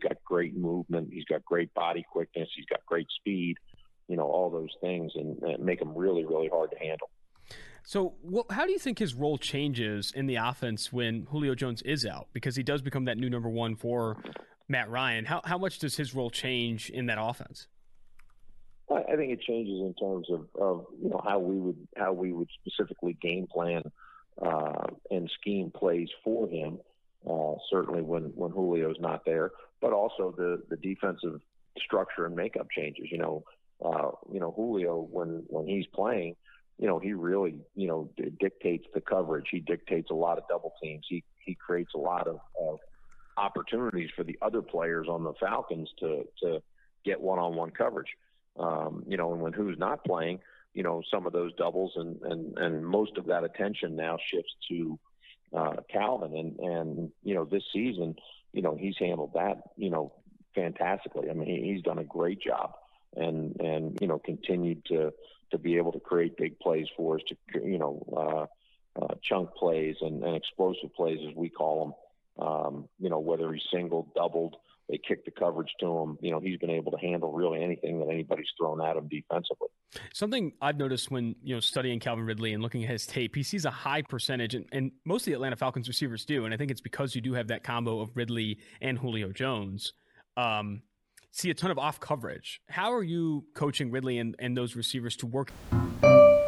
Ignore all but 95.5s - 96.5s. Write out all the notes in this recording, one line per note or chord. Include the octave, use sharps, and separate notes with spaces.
F2 A#2
G2 C3 D5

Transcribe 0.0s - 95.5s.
got great movement. He's got great body quickness. He's got great speed, you know, all those things and, and make him really, really hard to handle. So, how do you think his role changes in the offense when Julio Jones is out? Because he does become that new number one for Matt Ryan. How how much does his role change in that offense? I think it changes in terms of, of you know how we would how we would specifically game plan uh, and scheme plays for him. Uh, certainly when when Julio's not there, but also the the defensive structure and makeup changes. You know, uh, you know Julio when when he's playing you know, he really, you know, d- dictates the coverage. He dictates a lot of double teams. He he creates a lot of, of opportunities for the other players on the Falcons to to get one-on-one coverage. Um, you know, and when who's not playing, you know, some of those doubles and and and most of that attention now shifts to uh, Calvin. And and you know, this season, you know, he's handled that, you know, fantastically. I mean, he, he's done a great job and and you know continued to to be able to create big plays for us, to you know, uh, uh, chunk plays and, and explosive plays as we call them. Um, you know, whether he's single, doubled, they kick the coverage to him. You know, he's been able to handle really anything that anybody's thrown at him defensively. Something I've noticed when you know studying Calvin Ridley and looking at his tape, he sees a high percentage, and, and most of the Atlanta Falcons receivers do, and I think it's because you do have that combo of Ridley and Julio Jones. Um, see a ton of off coverage. How are you coaching Ridley and, and those receivers to work